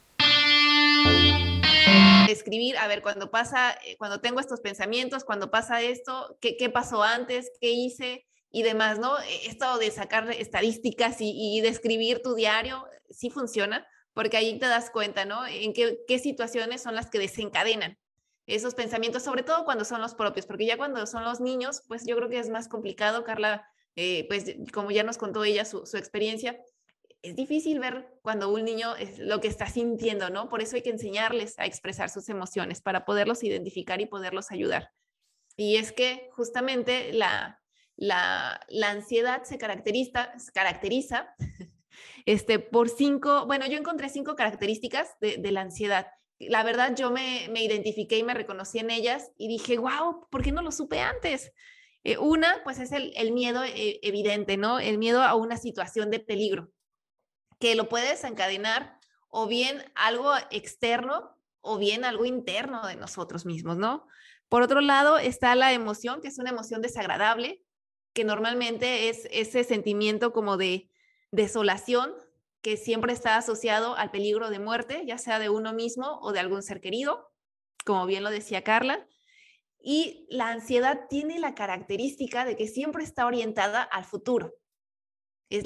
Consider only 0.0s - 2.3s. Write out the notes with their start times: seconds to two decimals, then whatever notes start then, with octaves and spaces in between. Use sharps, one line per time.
0.20 D4
1.05 F2
1.65 D#4
1.87 G3 A3 F4